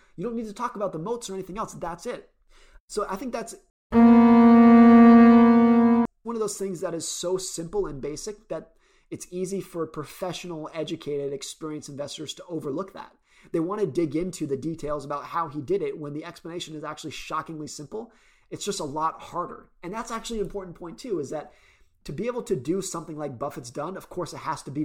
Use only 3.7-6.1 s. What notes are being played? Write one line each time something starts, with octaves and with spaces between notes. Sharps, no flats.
A#3 B3